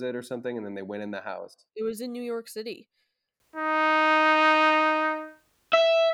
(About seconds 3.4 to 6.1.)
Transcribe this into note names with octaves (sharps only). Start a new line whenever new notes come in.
D#4
E5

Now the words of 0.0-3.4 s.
it or something? And then they went in the house. It was in new york city.